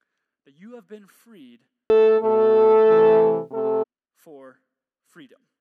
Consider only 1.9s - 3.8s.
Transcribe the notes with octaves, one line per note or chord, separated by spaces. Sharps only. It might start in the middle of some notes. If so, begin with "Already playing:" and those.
Already playing: A3 A4
B2 A3 A4
C3 E3
C3 A3 A4